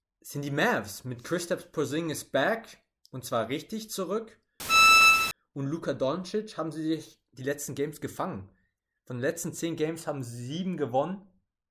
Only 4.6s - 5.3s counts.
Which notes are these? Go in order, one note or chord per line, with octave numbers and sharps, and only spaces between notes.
E6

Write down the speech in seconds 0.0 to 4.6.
sind die Mavs. Mit Kristaps Porzingis back und zwar richtig zurück.